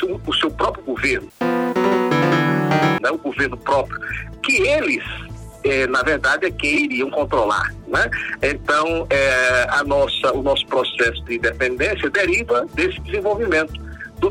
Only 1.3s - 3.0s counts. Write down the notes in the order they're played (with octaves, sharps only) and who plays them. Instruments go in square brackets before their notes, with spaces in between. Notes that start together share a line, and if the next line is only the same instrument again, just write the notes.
[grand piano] F3 [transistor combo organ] B3
[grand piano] F#3 [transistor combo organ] B3
[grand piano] G3
F#3
[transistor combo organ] D3 [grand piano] E3
[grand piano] F3
E3
[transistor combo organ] F#3
[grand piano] D#3
[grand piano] E3 [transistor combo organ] F#3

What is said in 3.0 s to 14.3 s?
né, o governo próprio, que eles é, na verdade, é quem iriam controlar. Né? Então, é, a nossa, o nosso processo de independência deriva desse desenvolvimento do